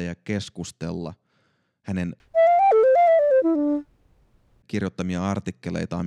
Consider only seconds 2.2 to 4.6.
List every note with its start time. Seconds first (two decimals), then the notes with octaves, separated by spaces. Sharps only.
2.35 E5
2.47 F5
2.59 G5
2.72 A4
2.83 C5
2.95 F5
3.07 E5
3.19 D5
3.31 C5
3.43 E4
3.55 D4